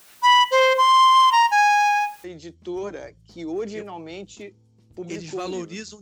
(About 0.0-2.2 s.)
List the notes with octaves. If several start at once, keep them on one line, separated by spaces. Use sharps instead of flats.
B5
C5
C6
A#5
G#5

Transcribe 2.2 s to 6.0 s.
a editora que originalmente publicou. Eles valorizam